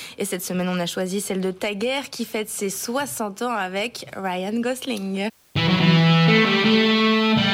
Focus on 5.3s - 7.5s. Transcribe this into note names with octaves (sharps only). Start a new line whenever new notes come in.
E3
F#3
E3
A3
G3
A3
G3